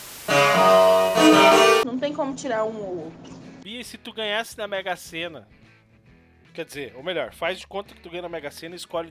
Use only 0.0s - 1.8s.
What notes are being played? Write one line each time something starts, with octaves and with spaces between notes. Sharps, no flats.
C#3 G#3
F#2
A3 B3 D#4
C3 G3
A3 A#3 G4